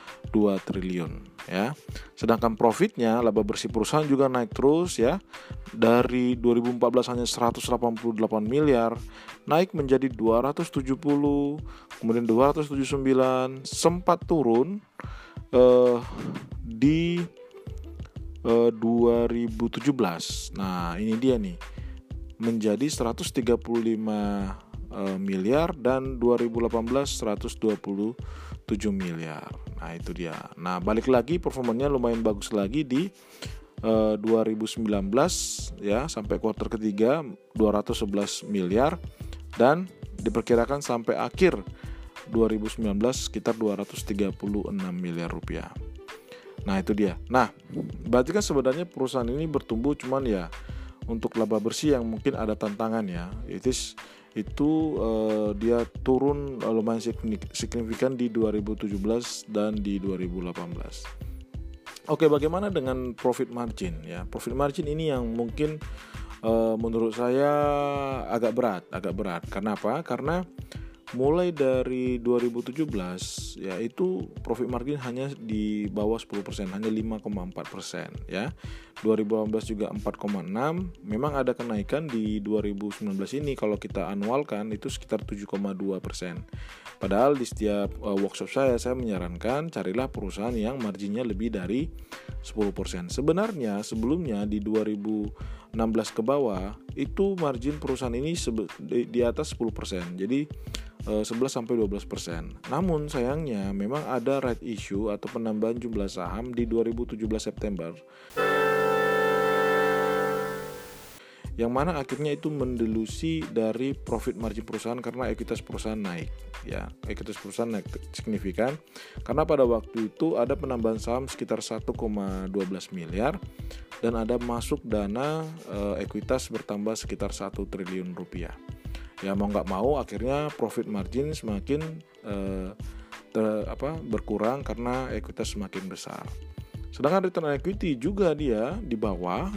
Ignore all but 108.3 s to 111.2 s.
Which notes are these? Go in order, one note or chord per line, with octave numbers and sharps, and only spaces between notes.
D3 G3 C#4 A4 B4 C5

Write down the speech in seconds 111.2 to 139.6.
yang mana akhirnya itu mendelusi dari profit margin perusahaan karena ekuitas perusahaan naik ya ekuitas perusahaan naik signifikan karena pada waktu itu ada penambahan saham sekitar 1,12 miliar dan ada masuk dana e, ekuitas bertambah sekitar 1 triliun rupiah ya mau nggak mau akhirnya profit margin semakin e, ter, apa berkurang karena ekuitas semakin besar. Sedangkan return equity juga dia di bawah